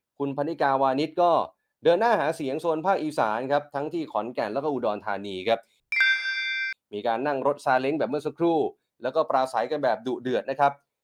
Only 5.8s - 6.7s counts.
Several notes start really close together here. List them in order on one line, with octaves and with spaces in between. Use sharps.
D7 C7 G6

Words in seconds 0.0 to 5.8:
คุณพนิกาวานิชก็เดินหน้าหาเสียงโซนภาคอีสานครับทั้งที่ขอนแก่นแล้วก็อุดรธานีครับ